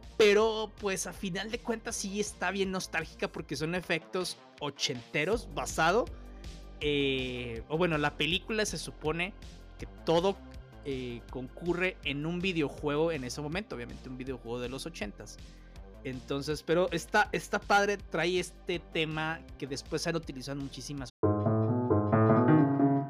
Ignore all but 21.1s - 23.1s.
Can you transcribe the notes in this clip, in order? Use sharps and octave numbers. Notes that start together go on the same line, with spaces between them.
G#2
A2
B2
G#2
A2
A2
B2
D#3
C#3
C#3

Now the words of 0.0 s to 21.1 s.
Pero pues a final de cuentas sí está bien nostálgica porque son efectos ochenteros basado. Eh, o bueno, la película se supone que todo eh, concurre en un videojuego en ese momento, obviamente un videojuego de los 80s. Entonces, pero está, está padre, trae este tema que después se han utilizado en muchísimas